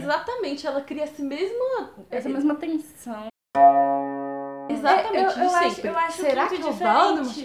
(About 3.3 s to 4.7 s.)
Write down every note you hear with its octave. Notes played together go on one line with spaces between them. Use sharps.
C#3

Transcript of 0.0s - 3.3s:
Exatamente, ela cria essa mesma. Essa mesma tensão.